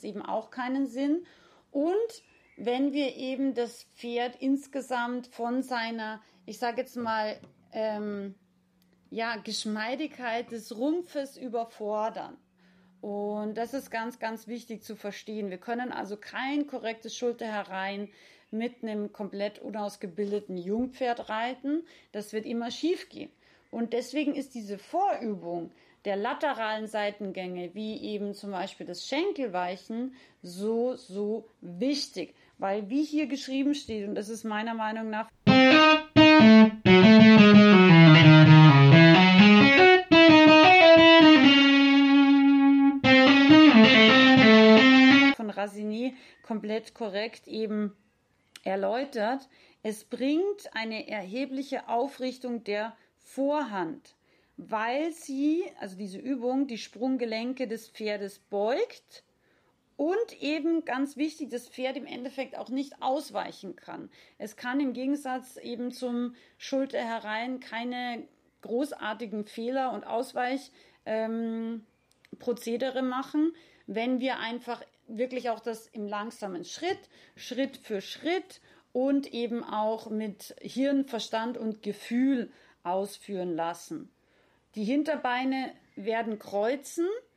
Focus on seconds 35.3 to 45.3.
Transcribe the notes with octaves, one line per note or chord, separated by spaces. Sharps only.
C4
D#4
D#4
A3
F#3
A3
A3
G#3
G#3
F#3
E3
D#3
E3
D#3
D#3
C#3
E3
F#3
G#3
C#4
F#4
E4
D#4
D#4
F#4
E4
E4
D#4
C4
C#4
C4
C#4
D#4
A3
C4
A3
C4
C4
A3
C4
C#4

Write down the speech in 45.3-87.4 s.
von Rassini komplett korrekt eben erläutert, es bringt eine erhebliche Aufrichtung der Vorhand, weil sie, also diese Übung, die Sprunggelenke des Pferdes beugt und eben ganz wichtig, das Pferd im Endeffekt auch nicht ausweichen kann. Es kann im Gegensatz eben zum Schulter herein keine großartigen Fehler und Ausweichprozedere ähm, machen, wenn wir einfach wirklich auch das im langsamen Schritt, Schritt für Schritt und eben auch mit Hirn, Verstand und Gefühl ausführen lassen. Die Hinterbeine werden kreuzen